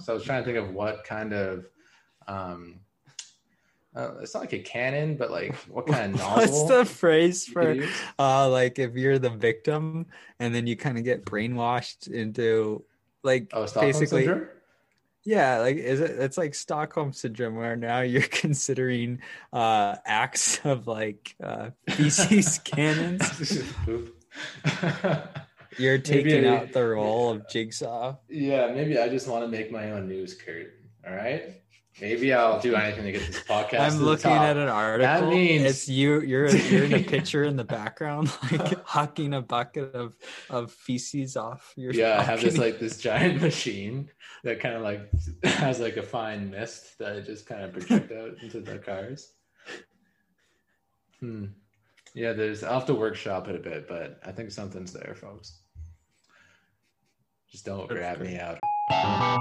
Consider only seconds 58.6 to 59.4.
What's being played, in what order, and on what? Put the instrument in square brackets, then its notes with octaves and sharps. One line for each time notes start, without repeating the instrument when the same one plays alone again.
[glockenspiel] G#5
[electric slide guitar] C#3 E5 F#5 [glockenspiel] A5 E7 F7
[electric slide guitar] G#2 G3
[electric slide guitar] B2 G4 B4 [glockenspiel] B5 D6 C#7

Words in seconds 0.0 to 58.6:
So I was trying to think of what kind of um. Uh, it's not like a cannon, but like what kind of nozzle? What's the phrase for uh like if you're the victim and then you kind of get brainwashed into like Oh, basically syndrome? Yeah like is it it's like stockholm syndrome where now you're considering uh acts of like uh feces cannons you're taking out the role of jigsaw yeah, maybe I just want to make my own news, Kurt. All right. Maybe I'll do anything to get this podcast. i'm the looking at an article That means- it's you you're you're in a picture in the background like hucking a bucket of of feces off your Yeah, I have this like this giant machine that kind of like has like a fine mist that I just kind of project out into the cars. Hmm. Yeah, there's. I'll have to workshop it a bit, but I think something's there, folks. Just don't That's grab great. me out,